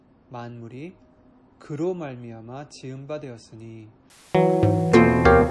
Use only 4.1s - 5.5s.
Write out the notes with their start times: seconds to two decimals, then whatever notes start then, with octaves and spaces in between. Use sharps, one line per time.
4.35 E3 F#3
4.63 G#2
4.93 E2 B2 A#3 C4 F4 A4
5.25 D2 G4 A#4 C#5 F5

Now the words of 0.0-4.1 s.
만물이 그로 말미암아 지은 바 되었으니